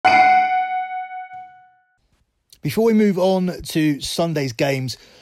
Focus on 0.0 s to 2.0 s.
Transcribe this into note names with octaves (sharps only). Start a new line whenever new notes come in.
F#5 C7 D7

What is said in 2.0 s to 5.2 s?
Before we move on to Sunday's games,